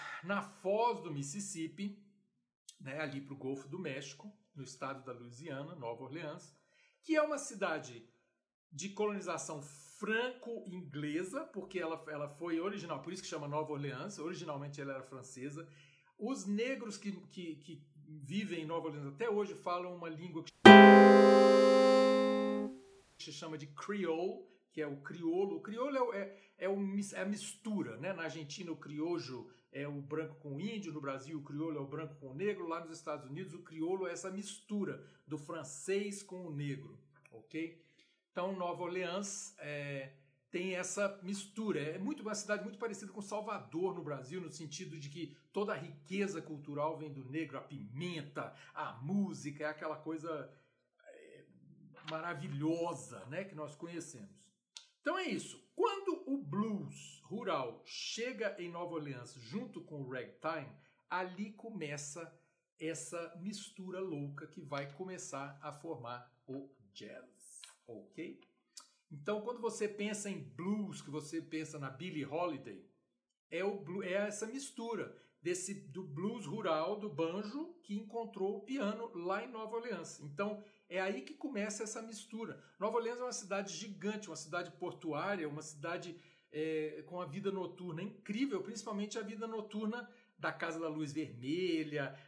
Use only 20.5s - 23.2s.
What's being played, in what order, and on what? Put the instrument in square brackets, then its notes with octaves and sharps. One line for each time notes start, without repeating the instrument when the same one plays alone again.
[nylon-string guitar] G#3 B4 E5 [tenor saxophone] C4 [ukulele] G4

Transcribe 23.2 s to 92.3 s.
se chama de Creole, que é o crioulo. O crioulo é, é, é, o, é a mistura, né? Na Argentina o criojo é o branco com o índio, no Brasil o crioulo é o branco com o negro, lá nos Estados Unidos o crioulo é essa mistura do francês com o negro, ok? Então Nova Orleans é, tem essa mistura. É muito uma cidade muito parecida com Salvador no Brasil, no sentido de que toda a riqueza cultural vem do negro, a pimenta, a música, é aquela coisa é, maravilhosa, né, que nós conhecemos. Então é isso. Quando o blues rural chega em Nova Orleans junto com o ragtime, ali começa essa mistura louca que vai começar a formar o jazz, ok? Então, quando você pensa em blues, que você pensa na Billie Holiday, é, o, é essa mistura desse do blues rural, do banjo, que encontrou o piano lá em Nova Orleans. Então, é aí que começa essa mistura. Nova Orleans é uma cidade gigante, uma cidade portuária, uma cidade é, com a vida noturna incrível, principalmente a vida noturna da Casa da Luz Vermelha,